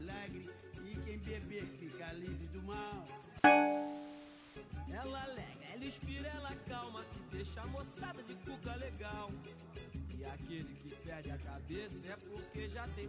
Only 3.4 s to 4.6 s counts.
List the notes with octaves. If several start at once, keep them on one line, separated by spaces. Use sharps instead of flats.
D4 F#5 G#5